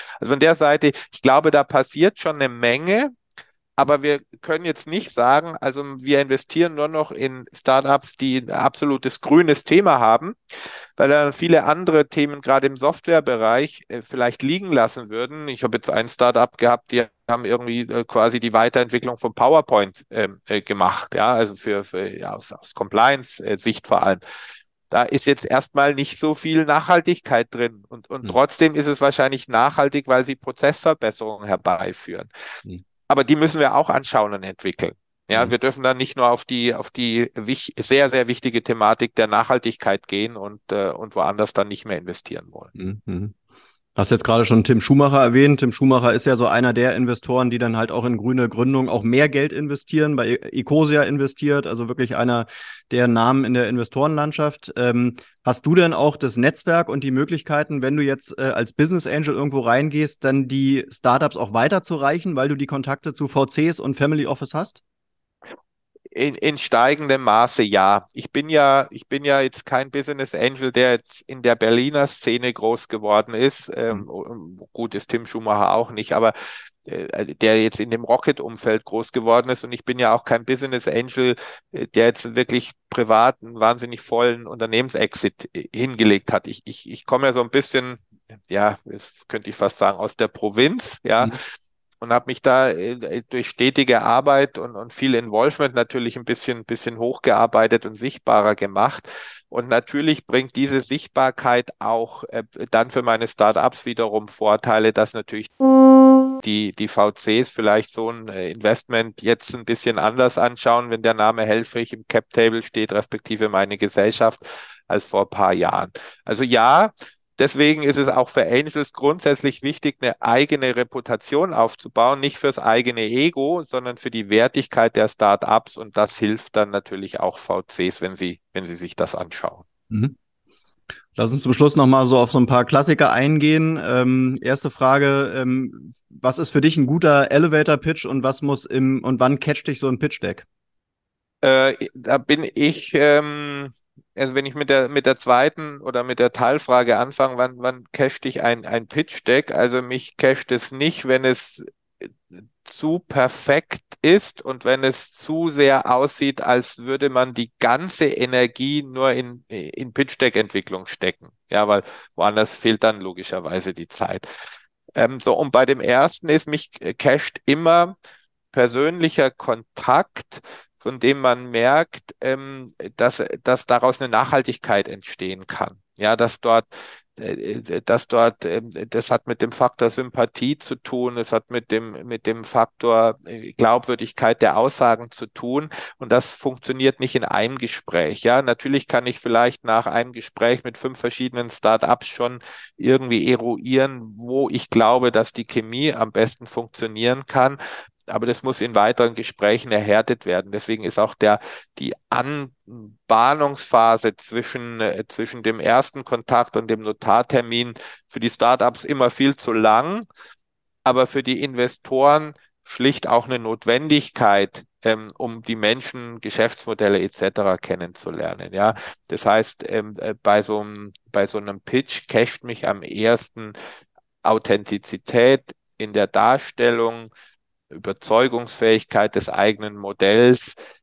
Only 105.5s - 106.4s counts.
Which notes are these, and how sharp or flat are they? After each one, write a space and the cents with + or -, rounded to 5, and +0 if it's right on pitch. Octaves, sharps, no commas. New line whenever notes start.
C4 +15